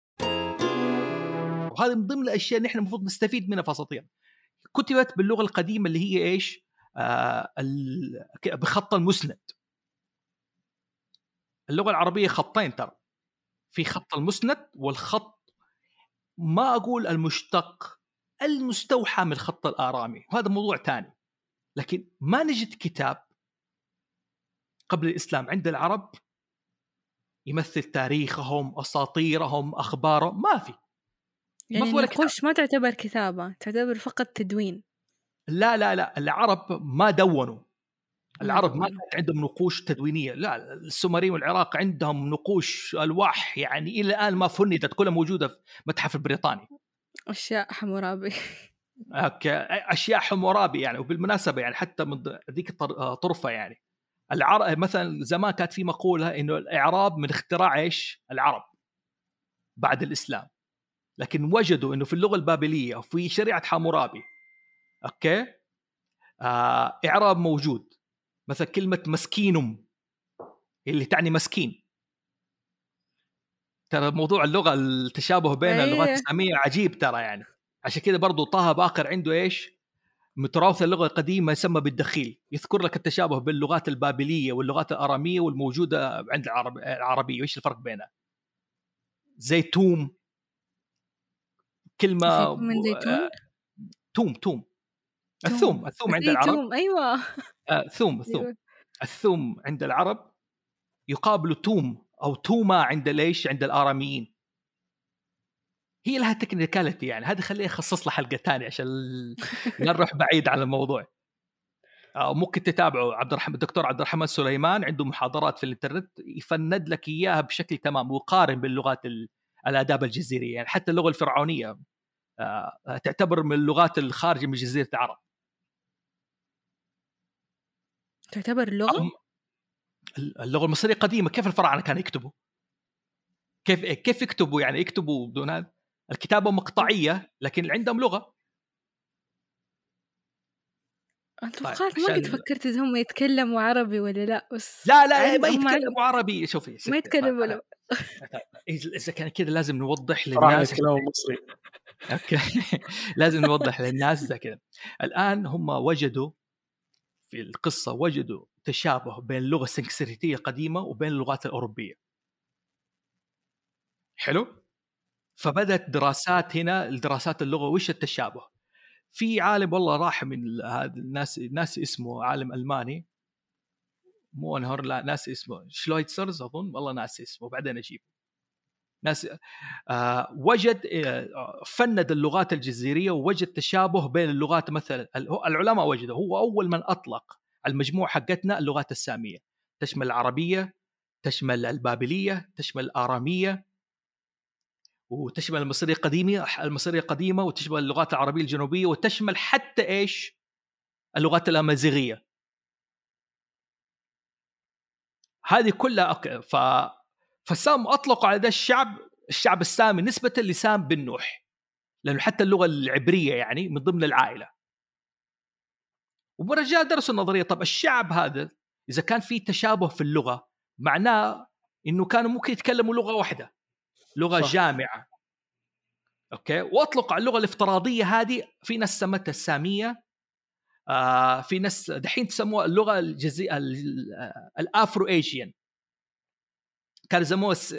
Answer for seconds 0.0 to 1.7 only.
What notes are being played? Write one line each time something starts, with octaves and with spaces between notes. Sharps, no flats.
F2 E4 G#4 A#5
C3 B3 D4 E4 F4 G#4
E3